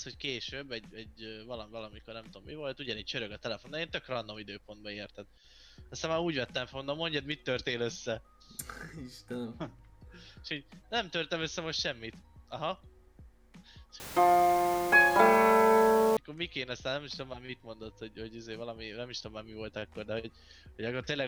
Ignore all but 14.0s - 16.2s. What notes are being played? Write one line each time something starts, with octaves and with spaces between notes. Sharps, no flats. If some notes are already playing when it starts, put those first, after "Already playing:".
F3
C#5 G#5
G3 A3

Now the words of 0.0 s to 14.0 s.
hogy később, egy, egy ö, valam, valamikor nem tudom mi volt, ugyanígy csörög a telefon, de én tök random időpontban érted. Aztán már úgy vettem fel, mondom, mondjad, mit törtél össze. Istenem. És így nem törtem össze most semmit. Aha. És